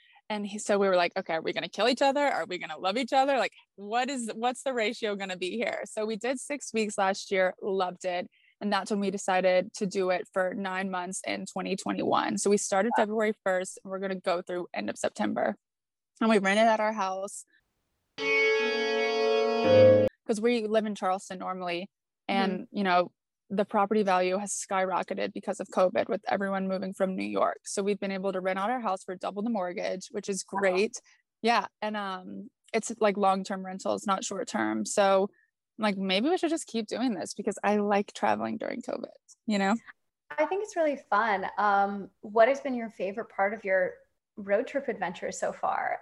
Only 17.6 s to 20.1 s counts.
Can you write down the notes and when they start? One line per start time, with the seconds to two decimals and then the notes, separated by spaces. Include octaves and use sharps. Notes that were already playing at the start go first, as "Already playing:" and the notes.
18.19 C#4 A4
18.61 A#3 A4
19.64 G#2